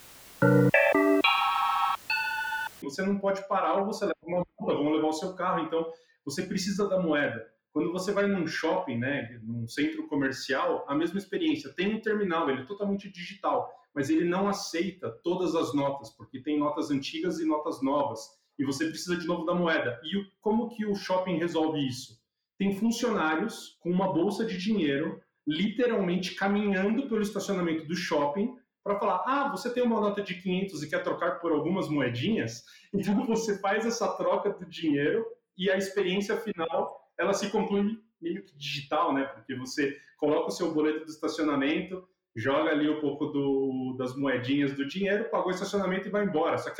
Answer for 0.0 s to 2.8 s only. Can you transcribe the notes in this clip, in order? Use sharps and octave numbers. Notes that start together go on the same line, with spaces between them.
C3 F#3 D4 A#4 B4
C#5 D5 E5 G5 A5
D4 G4 E5
G5 G#5 A#5 C#6 E6
A5 F#6